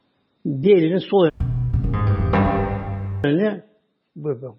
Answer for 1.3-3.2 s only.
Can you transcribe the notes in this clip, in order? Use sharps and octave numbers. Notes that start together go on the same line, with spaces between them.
B2
B2
A#2
G#2
G2
E2
G2
G2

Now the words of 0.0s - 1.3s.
bir elinin sol